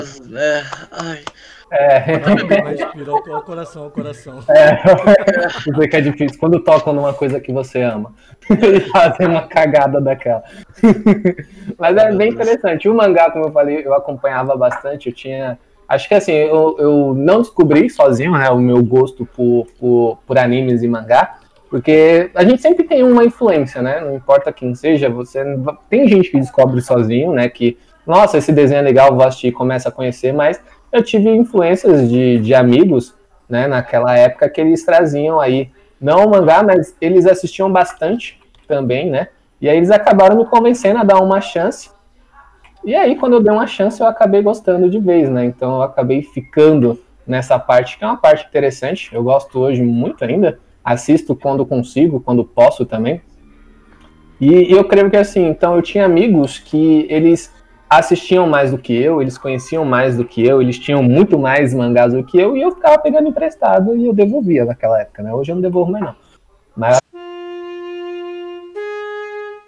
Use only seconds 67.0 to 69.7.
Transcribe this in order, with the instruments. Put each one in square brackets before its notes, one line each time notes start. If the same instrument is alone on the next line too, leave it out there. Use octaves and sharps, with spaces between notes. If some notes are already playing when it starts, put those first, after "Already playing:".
[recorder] F4
G#4